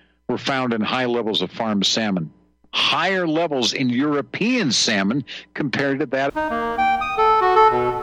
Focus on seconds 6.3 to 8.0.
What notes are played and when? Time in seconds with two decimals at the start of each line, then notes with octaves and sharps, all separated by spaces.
6.36 D#4
6.50 A#3
6.78 G5
7.01 D#6
7.18 A4
7.41 F#4
7.55 A4
7.71 B2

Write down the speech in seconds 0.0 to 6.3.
were found in high levels of farmed salmon, higher levels in European salmon compared to that